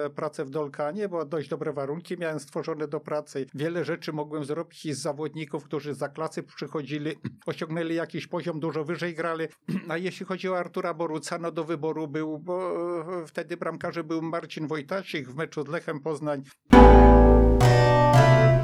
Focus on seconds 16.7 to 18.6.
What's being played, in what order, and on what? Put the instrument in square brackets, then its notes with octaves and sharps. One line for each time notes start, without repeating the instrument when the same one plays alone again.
[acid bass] A1 [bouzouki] A2 G3 A#4 [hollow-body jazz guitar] B3 G#5 [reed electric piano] G4 B4
[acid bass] B2 [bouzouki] D4 D#4 F#4
[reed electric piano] C3 [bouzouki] A3 E4 F4